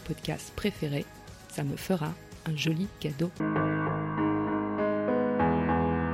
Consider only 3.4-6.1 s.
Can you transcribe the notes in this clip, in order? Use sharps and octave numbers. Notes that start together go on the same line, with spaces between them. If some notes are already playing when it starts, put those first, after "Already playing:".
Already playing: G#1 G#2
G#1
G#1
G#2
G#2
G#3
B3
E2
E2